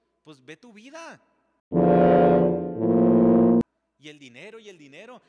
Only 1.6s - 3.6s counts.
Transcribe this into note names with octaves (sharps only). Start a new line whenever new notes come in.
E2 D3 F3
A2 F3 A#3